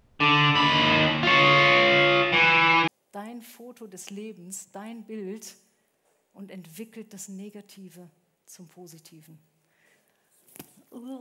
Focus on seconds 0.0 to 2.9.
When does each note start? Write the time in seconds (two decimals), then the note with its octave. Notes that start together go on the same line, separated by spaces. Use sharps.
0.20 D3
0.55 D#2 B5
1.23 F4 C#5
2.33 E3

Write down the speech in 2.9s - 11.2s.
dein Foto des Lebens, dein Bild und entwickelt das Negative zum Positiven.